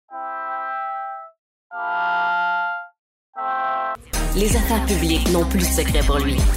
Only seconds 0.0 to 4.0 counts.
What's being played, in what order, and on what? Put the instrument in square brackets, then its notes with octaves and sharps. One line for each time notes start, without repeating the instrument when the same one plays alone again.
[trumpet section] C4 E4 G4 E5 G5
A#3 E4 G4 F5 A5
A3 C4 F4 E5 G5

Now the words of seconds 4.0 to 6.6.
Les affaires publiques n'ont plus de secret pour lui.